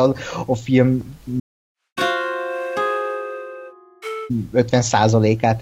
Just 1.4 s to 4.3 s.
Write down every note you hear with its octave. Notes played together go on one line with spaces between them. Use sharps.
F4 F#4 C5
G#4
A4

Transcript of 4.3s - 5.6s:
50%-át,